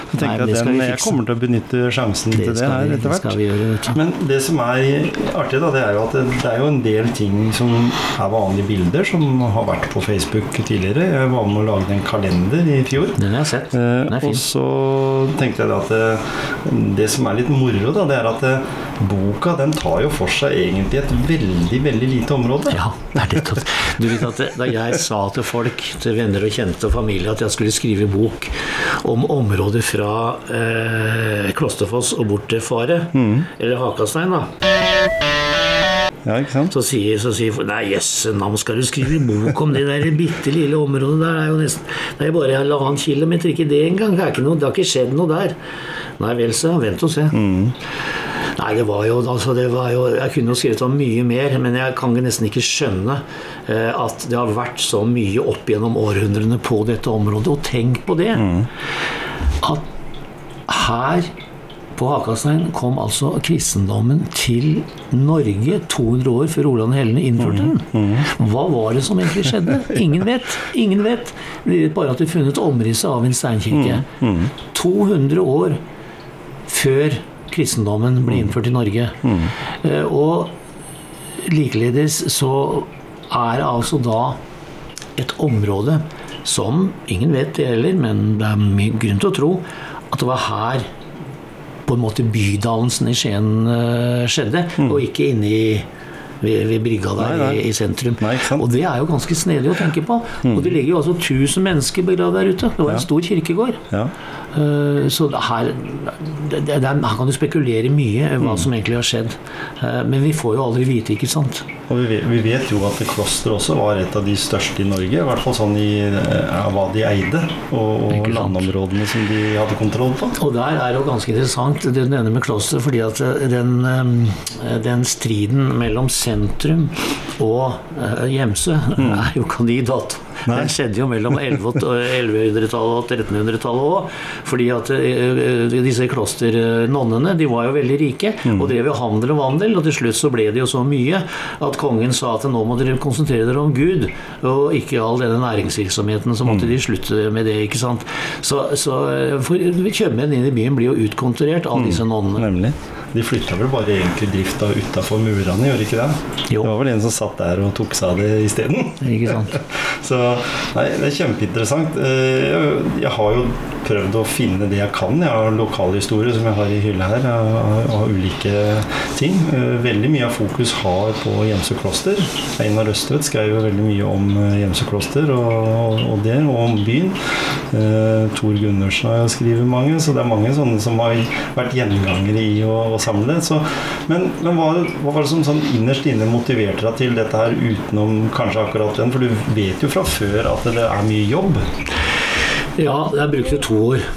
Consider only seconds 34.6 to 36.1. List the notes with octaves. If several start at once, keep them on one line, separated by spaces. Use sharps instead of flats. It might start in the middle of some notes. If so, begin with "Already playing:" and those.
F#3 D5
E5
F#3
D5
E5
D3 D5
E3
F#3